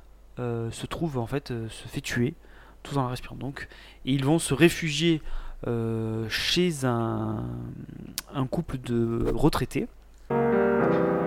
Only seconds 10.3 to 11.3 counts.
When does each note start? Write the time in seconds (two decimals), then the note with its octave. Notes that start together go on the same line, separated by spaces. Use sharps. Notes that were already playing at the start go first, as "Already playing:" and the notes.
Already playing: C#2 C#3 F#3 A#3
10.52 G3
10.79 F2 C#3 E3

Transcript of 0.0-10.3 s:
euh, se trouve en fait euh, se fait tuer tout en respirant. Donc, et ils vont se réfugier euh, chez un couple de retraités.